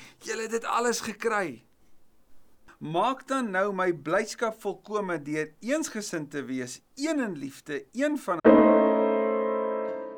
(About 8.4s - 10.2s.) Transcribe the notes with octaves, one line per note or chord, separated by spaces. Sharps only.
A3 C#4 D#4 E4 C5 D#5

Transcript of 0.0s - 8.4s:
Julle het dit alles gekry. Maak dan nou my blydskap volkome deur eensgesind te wees, een in liefde, een van